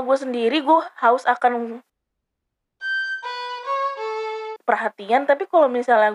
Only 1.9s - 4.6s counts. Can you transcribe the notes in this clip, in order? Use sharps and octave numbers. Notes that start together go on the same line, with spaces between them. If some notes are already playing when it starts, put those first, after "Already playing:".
G6
B4
C#5
A4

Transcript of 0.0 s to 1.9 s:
gue sendiri gue haus akan